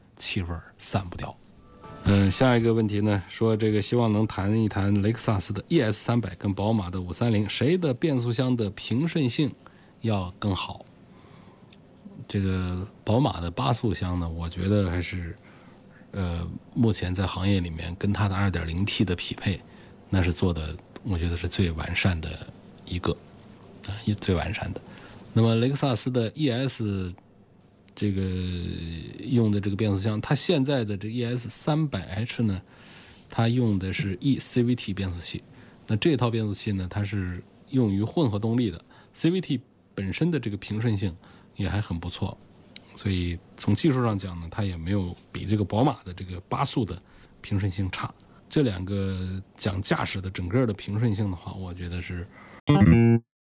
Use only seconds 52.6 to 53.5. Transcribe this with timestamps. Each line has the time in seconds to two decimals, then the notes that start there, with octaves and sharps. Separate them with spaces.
52.69 D3
52.75 G3
52.81 G#2
52.86 E2
52.92 A#2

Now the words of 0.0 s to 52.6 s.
气味散不掉。嗯，下一个问题呢，说这个希望能谈一谈雷克萨斯的 ES 三百跟宝马的五三零，谁的变速箱的平顺性 要更好？这个宝马的八速箱呢，我觉得还是，呃，目前在行业里面跟它的二点零 T 的匹配。那是做的，我觉得是最完善的一个啊，也最完善的。那么雷克萨斯的 ES 这个 用的这个变速箱，它现在的这 ES 三百 H 呢，它用的是 eCVT 变速器。那这套变速器呢，它是用于混合动力的，CVT 本身的这个平顺性也还很不错，所以从技术上讲呢，它也没有比这个宝马的这个八速的平顺性差。这两个讲驾驶的整个的平顺性的话，我觉得是